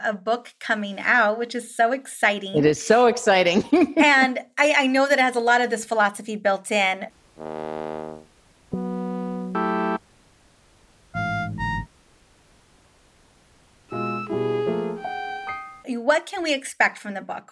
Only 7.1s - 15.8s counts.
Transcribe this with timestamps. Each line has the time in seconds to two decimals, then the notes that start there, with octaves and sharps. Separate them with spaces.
7.39 D#2
8.73 F#3 B3
9.55 A3 E4 G4
11.15 A1 G#2 F5
11.59 G1 A#5
13.92 B2 G#3 F4 E6
14.30 B2 G3 E4 G#4
14.66 F3 A3 A#3
15.00 G#4 F#5 G5
15.47 D#6 C7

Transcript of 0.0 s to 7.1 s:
a book coming out, which is so exciting. It is so exciting. and I, I, know that it has a lot of this philosophy built in.